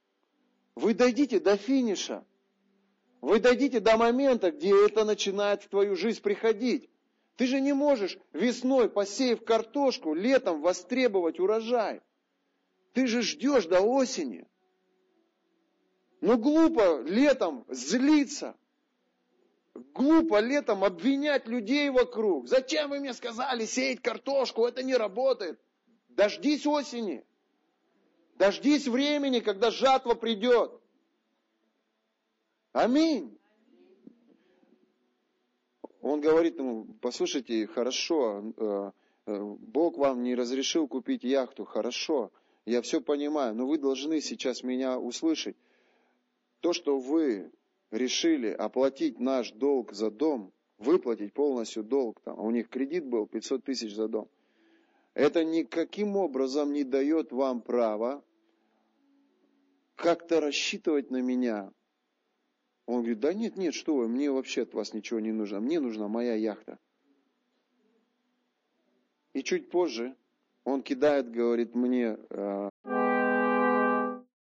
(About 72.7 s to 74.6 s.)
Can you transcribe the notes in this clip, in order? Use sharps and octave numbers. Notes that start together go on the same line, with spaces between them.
G#3 B3 G4